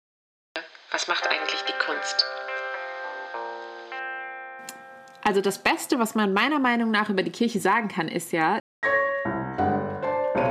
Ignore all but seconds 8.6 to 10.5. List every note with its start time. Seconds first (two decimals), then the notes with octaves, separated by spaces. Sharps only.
8.83 C#5 C#6 G#6 A#6
9.25 C2
9.58 G1 G3 G#3 F#5 F#6
10.02 C5 D5 A5
10.35 B1 C3 C#5 D#7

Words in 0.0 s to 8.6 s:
Was macht eigentlich die Kunst? Also das Beste, was man meiner Meinung nach über die Kirche sagen kann, ist ja,